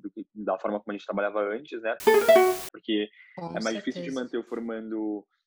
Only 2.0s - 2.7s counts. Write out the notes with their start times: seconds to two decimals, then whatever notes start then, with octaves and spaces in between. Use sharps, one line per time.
2.07 A4
2.14 G#4
2.21 A#4
2.28 E5
2.35 F#4